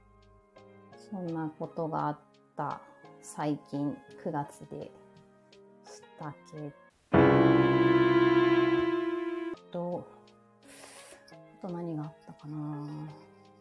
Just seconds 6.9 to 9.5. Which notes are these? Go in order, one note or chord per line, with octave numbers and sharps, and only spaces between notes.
C2 C#3 E4 F4 B4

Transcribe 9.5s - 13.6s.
ど、あと何があったかな？